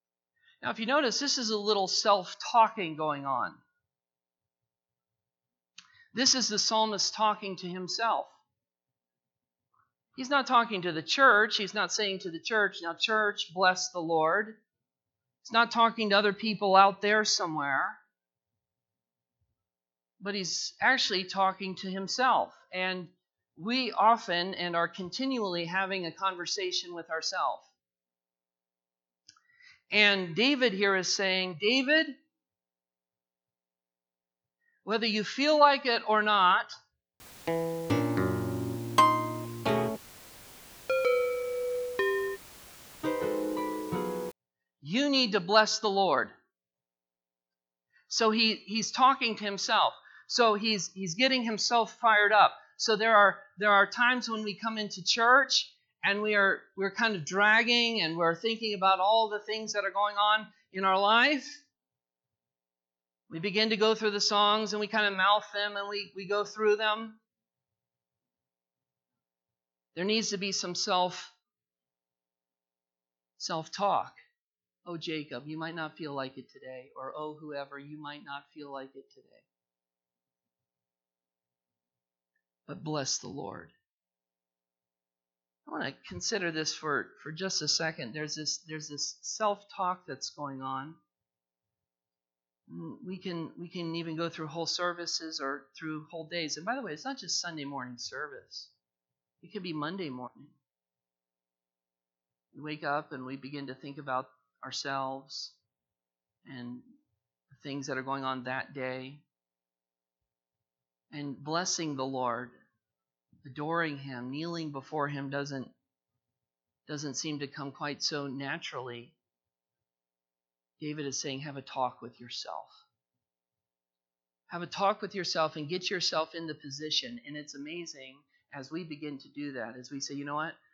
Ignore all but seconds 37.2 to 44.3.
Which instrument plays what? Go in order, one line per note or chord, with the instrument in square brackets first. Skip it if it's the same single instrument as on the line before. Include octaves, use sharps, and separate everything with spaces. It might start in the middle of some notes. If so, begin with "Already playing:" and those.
[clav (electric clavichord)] E3
[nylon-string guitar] A#2 C#4 D4
[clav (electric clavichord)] F#2
[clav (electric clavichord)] D#4 [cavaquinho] C6
[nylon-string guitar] D#2 B2 G#4 [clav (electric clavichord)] A3 C#4
[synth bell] C5
B4
G4
[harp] D#4 G4 B4 C5
G#3 F#4 A4
D5 B5
F#3 B3 F4 G#4